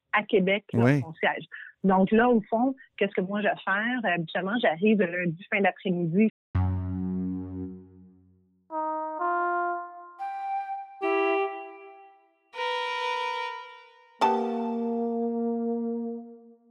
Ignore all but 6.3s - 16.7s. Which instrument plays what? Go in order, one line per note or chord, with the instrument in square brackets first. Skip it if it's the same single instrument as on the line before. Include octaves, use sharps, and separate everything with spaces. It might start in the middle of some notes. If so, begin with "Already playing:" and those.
[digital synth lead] F#2
[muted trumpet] D#4
F4
[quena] G5
[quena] E4 [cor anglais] G4
[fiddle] A#4 B4
[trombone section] A#3 [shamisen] B3 G4 A5